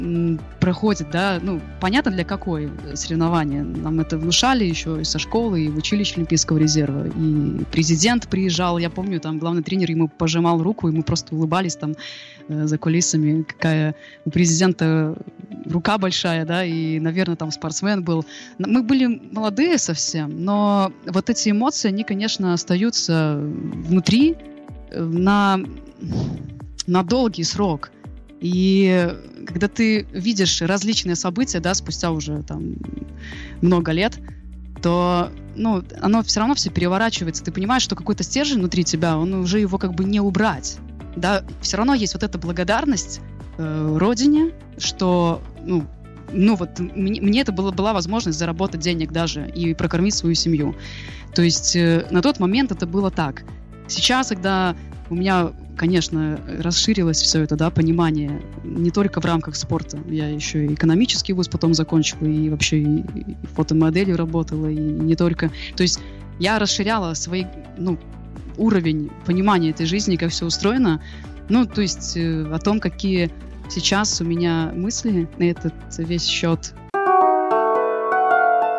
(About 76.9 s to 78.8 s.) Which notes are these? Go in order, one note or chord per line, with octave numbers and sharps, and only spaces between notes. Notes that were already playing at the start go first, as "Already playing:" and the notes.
G4
F#4
D#4
A3
B4
F#5
F5
A5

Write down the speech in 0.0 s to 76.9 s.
проходит, да, ну, понятно для какой соревнования. Нам это внушали еще и со школы, и в училище Олимпийского резерва. И президент приезжал, я помню, там главный тренер ему пожимал руку, и мы просто улыбались там э, за кулисами, какая у президента рука большая, да, и, наверное, там спортсмен был. Мы были молодые совсем, но вот эти эмоции, они, конечно, остаются внутри э, на, на долгий срок– и когда ты видишь различные события, да, спустя уже там много лет, то, ну, оно все равно все переворачивается. Ты понимаешь, что какой-то стержень внутри тебя, он уже его как бы не убрать. Да, все равно есть вот эта благодарность э, родине, что, ну, ну вот мне, мне это было, была возможность заработать денег даже и прокормить свою семью. То есть э, на тот момент это было так. Сейчас, когда у меня, конечно, расширилось все это, да, понимание не только в рамках спорта. Я еще и экономический вуз потом закончила, и вообще и, и фотомоделью работала, и не только. То есть я расширяла свой, ну, уровень понимания этой жизни, как все устроено. Ну, то есть э, о том, какие сейчас у меня мысли на этот весь счет,